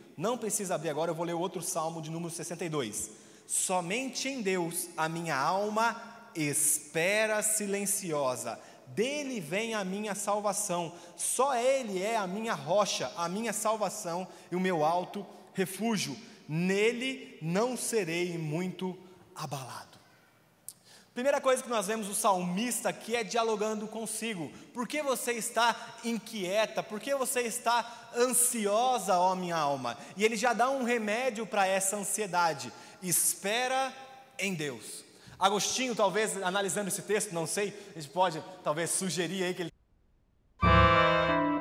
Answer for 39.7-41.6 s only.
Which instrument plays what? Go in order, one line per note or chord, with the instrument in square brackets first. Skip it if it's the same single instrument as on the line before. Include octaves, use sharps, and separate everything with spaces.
[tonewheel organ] D2 G#2 F3 [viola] E3 C5 [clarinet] D6
[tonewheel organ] D#5 F6
[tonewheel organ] D4 E5 [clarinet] B5